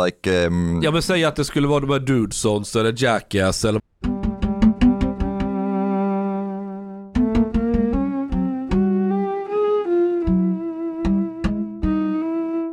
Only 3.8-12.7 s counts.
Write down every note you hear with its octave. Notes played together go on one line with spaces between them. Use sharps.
G3 B3
A3
G3 G#3
A3
G3 B3
C4
G3 C#4
C4
A3 B3
A#3
A3 A#3
G#3
G3 C#4
F#3 C4
G3 F#4
G4
G#4
F4
F#3 E4
G3
G#3
G3 D#4
E4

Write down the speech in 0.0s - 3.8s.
Like, um, Ja men säg att det skulle vara de här Dudesons eller Jackass eller